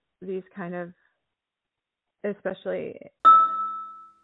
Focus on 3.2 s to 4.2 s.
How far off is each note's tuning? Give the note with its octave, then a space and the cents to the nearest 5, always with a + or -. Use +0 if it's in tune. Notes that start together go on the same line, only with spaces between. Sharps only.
E6 -10